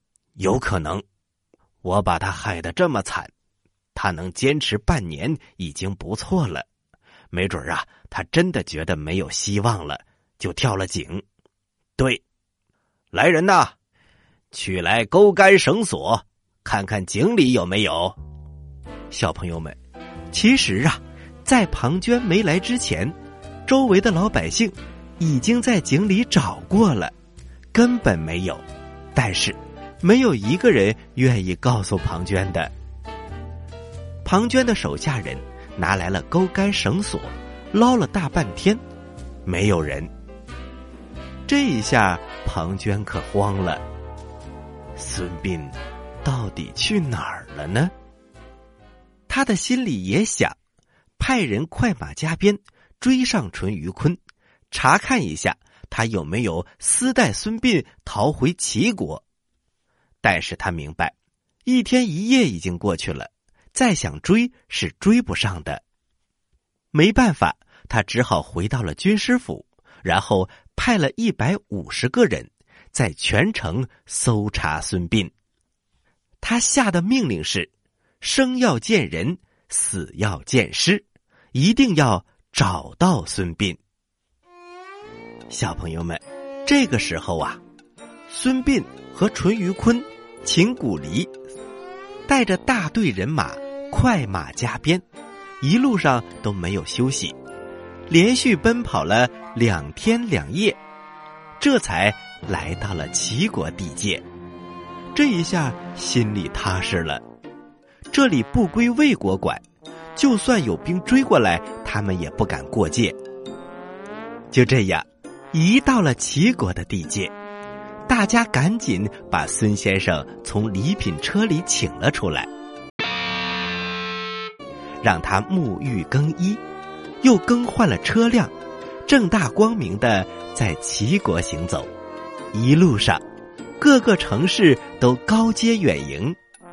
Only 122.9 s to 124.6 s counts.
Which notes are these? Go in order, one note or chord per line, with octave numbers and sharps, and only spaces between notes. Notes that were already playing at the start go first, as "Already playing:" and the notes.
A4 F5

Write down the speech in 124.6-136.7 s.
让他沐浴更衣，又更换了车辆，正大光明的在齐国行走。一路上，各个城市都高阶远迎，